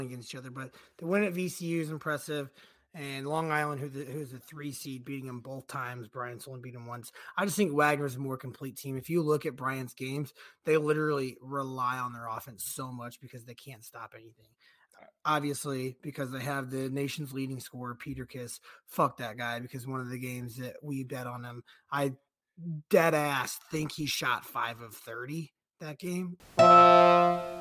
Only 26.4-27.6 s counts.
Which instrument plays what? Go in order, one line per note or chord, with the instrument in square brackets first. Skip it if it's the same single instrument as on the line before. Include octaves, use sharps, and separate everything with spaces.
[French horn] F3 [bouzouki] E5